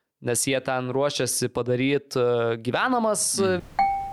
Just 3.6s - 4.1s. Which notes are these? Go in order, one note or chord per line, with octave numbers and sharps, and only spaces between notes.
G5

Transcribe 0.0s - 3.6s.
Nes jie ten ruošiasi padaryti gyvenamas mhm.